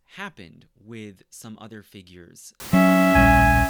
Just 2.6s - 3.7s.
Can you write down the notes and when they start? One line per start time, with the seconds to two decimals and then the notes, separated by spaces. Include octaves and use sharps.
2.73 F#3 C#4 E5
3.15 D1 A#1 G3 G#5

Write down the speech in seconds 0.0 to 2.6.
happened with some other figures,